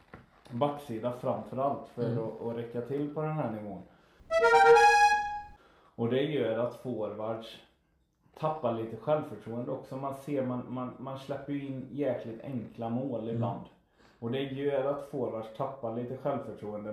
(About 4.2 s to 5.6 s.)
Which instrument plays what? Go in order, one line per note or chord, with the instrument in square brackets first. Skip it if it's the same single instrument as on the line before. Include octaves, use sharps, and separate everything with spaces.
[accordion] E5
A#4
G5
A#4
G#5